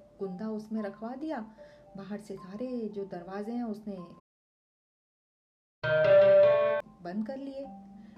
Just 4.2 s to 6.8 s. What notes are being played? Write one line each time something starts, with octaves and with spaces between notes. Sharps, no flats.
D#3
G3
G3
A3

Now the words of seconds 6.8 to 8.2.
बंद कर लिए